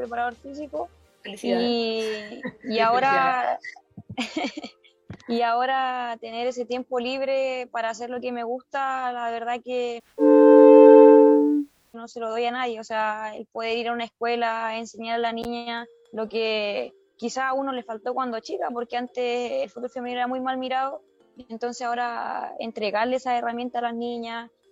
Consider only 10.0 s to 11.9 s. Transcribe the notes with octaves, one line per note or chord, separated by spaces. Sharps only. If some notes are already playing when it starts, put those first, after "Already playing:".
D4 A4 C5